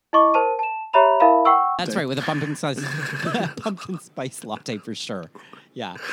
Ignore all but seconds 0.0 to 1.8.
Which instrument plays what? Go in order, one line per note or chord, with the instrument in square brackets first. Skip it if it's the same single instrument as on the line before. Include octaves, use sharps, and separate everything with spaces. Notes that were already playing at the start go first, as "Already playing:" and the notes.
[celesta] E4 D#5 C#6 D6
A#4 C5 A5 D#7
A5 E7
G4 C#5 E5 A#5 B5 F7
E4 A#4 E5 F5 B5
F#5 G5 C#6 E6